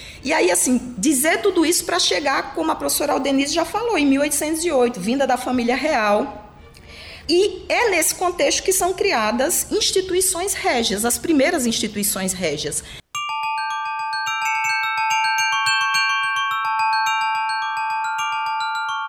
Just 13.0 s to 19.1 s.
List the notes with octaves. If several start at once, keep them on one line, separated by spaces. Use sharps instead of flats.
D6 D7 F7
A5
A5
G6
D6
A5
A5
G6
E6 D7 F7
A5 C#7 E7
A5
C#7 E7
G6
E6
A5
A5 D7 F7
G6
G6 D7 F7
C#6
G6 E7 G7
C#6
G6 D7 F7
C#6
G6
C#6
E6
A5
A5
G6
E6 D7 F7
A5
A5
G6
D6
A5
A5
F6
D6 D7 F7
A5
A5
F6
F6
C#6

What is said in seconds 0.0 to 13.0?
E aí, assim, dizer tudo isso para chegar, como a professora Aldenise já falou, em 1808, vinda da família real, e é nesse contexto que são criadas instituições régias, as primeiras instituições régias.